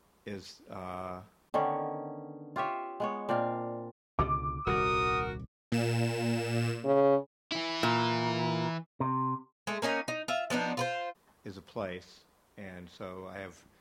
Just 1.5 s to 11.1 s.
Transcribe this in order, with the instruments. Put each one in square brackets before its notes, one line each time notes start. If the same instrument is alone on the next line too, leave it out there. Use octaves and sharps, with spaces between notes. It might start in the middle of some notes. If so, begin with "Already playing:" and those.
[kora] D3 D#3 B3 C#4
F4 G4 C#5 E5
G#3 B3 C#5
A#2 C4 D4 F5
[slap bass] C#2 B2 D3 [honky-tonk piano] D6
[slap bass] D#1 C2 D#3 [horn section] F#4 A#4 [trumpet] D#6
[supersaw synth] A#2 E7
[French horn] C#3
[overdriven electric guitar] E3 E4
[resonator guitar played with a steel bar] A#2
[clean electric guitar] C3
[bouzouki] G#3 A3
A#3 C#4 D#4 G#5
D#4
F4 E5
F3 B3 D4 D#4
F4 B4 C5